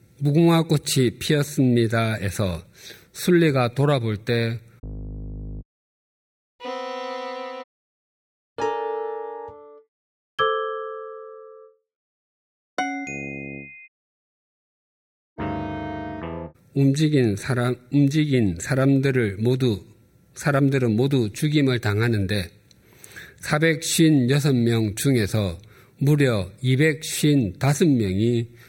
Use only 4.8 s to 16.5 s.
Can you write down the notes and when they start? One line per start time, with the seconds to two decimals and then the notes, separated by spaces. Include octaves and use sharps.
4.83 G#1
6.61 B3 C4
8.58 D4 A4 A#4 G#5 A#5
10.39 A4 C5 D6 E6 G#6 G7
12.78 C#4 F#5 C7
13.07 C#2 D#7
15.38 D2 G2 C#3 A3 A#3 D#4
16.22 E2 G#2 C3 E3 F3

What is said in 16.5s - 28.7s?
움직인 사람 움직인 사람들을 모두 사람들은 모두 죽임을 당하는데 456명 중에서 무려 255명이